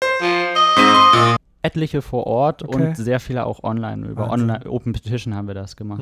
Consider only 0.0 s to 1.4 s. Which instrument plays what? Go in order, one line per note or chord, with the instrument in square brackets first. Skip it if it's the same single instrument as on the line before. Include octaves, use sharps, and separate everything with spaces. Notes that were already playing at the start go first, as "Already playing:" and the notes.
[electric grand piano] C5
[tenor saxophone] F3
D#5
[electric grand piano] G#2 C4 D#7
C6
A#2